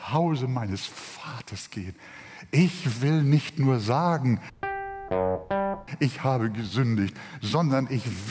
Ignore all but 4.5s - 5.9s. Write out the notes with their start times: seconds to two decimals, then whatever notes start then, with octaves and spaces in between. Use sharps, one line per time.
4.63 G4
5.11 F#2
5.51 G3